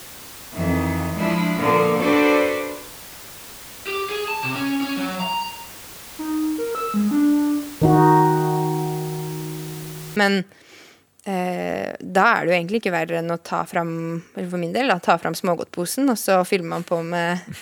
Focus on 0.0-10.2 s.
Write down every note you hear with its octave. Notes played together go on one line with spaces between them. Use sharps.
F2 D#3 E3
F3 G#3 D4 E4
A#2 D3 F3 A#3 B3 A#4
D4 F#4 A4 B4 C5 D5
G4
G#4
A5
C3
C#4
C#4
F#3
A#5
D#4
A#4
E6
G#3
D4
D#3 D#4 F#4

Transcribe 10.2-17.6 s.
Men eh, da er det jo egentlig ikke verre enn å ta fram for min del, da, ta fram smågodtposen, og så fyller man på med,